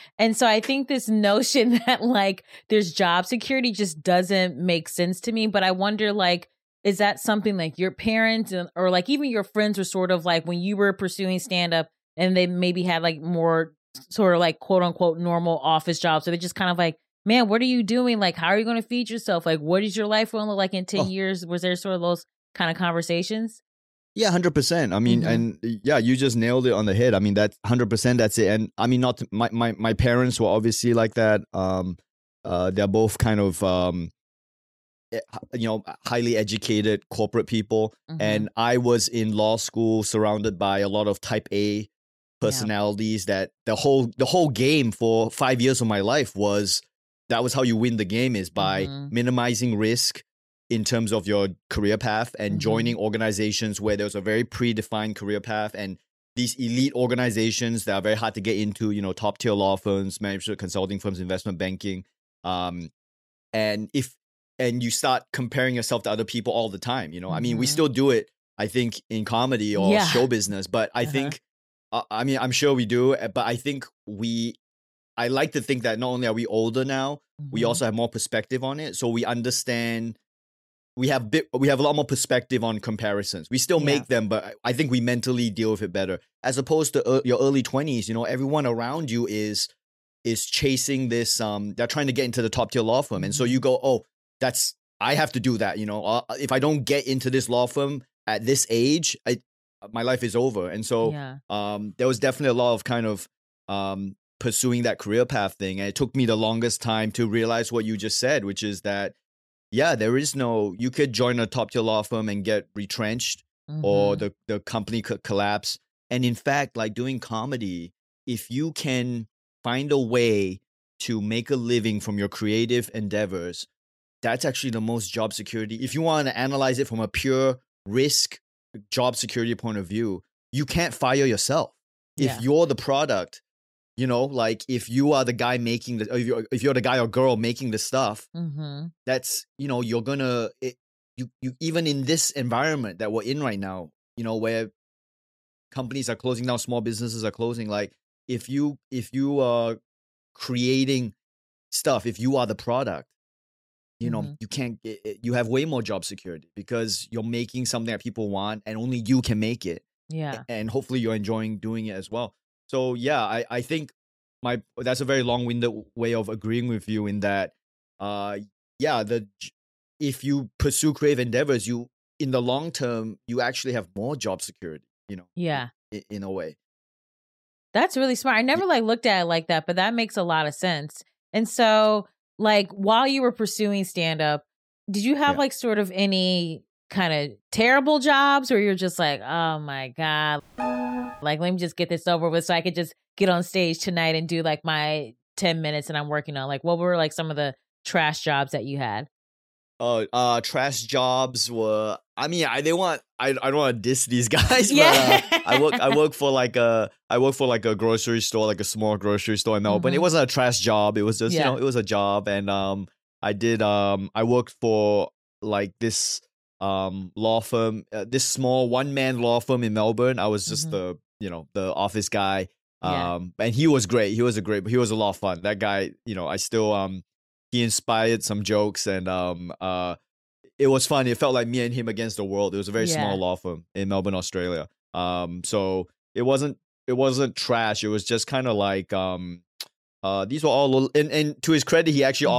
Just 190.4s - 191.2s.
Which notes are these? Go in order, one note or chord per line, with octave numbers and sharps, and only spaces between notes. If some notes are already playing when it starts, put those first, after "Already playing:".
B3 D#5 G#5 A5